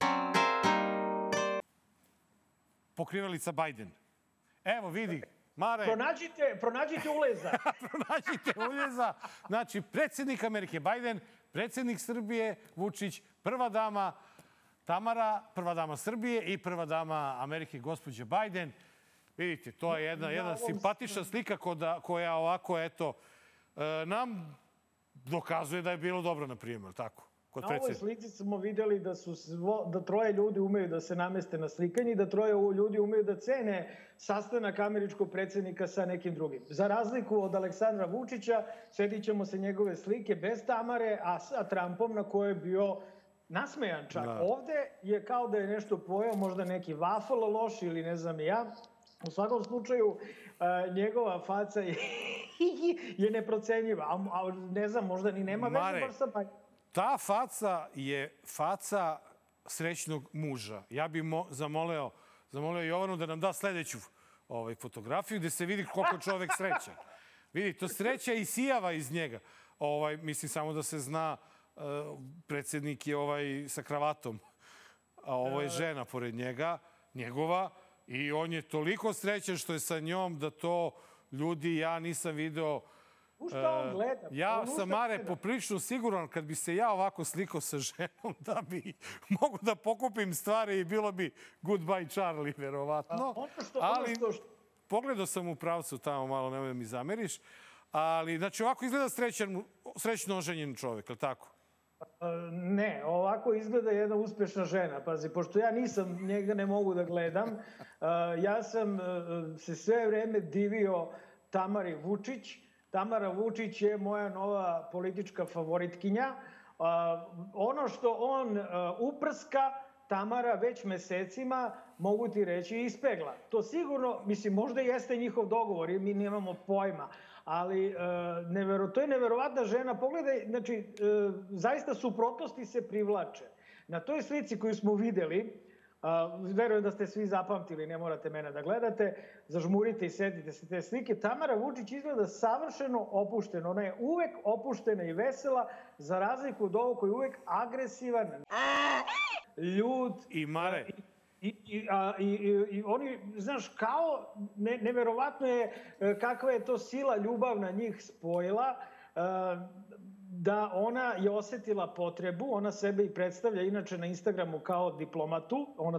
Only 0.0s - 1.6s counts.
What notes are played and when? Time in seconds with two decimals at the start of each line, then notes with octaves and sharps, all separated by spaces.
0.01 F#3 C4 C#4 D5
0.34 G#4 A#4 C5 E5 F5
0.63 G3 A#3 D#4
1.32 C5 D5